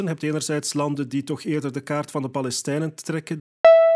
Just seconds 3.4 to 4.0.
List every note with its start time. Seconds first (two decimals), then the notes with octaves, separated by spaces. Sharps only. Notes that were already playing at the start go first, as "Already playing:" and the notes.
3.65 E5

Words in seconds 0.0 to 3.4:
Je hebt enerzijds landen die toch eerder de kaart van de Palestijnen trekken.